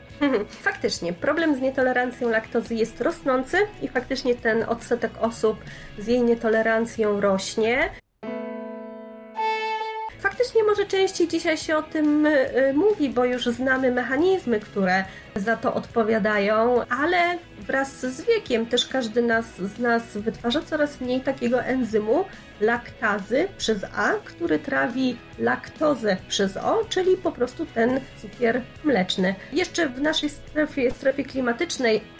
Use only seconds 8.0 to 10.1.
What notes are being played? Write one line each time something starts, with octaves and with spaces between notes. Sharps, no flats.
A3 B3
A4 A5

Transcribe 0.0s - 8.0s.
Faktycznie, problem z nietolerancją laktozy jest rosnący i faktycznie ten odsetek osób z jej nietolerancją rośnie.